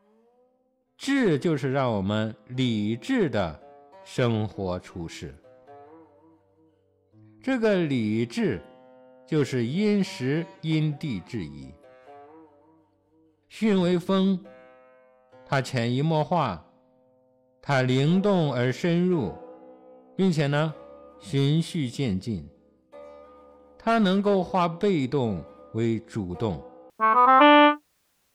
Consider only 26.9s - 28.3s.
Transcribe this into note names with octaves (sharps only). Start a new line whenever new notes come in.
A3
B3
C4
D4